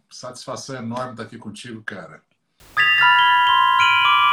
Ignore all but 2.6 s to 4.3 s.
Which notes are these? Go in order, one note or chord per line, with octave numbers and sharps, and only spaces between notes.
D#6 G#6 A6 B6 F7
B5 F6 G#6 A6
G7
C6 G7
F6 D7 D#7 F#7
D6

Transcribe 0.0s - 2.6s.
Satisfação enorme estar aqui contigo, cara.